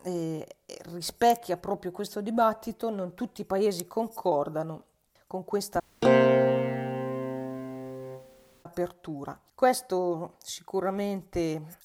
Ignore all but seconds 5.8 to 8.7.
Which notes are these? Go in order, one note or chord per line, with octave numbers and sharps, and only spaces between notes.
C3 A#3